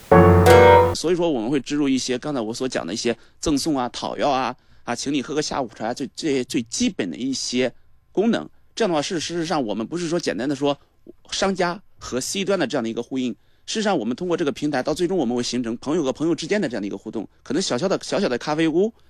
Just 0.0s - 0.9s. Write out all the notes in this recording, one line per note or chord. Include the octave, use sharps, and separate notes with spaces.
F#1 F2 E3 A4 C#5 F#5
G3 A#3 F4 B4 F#5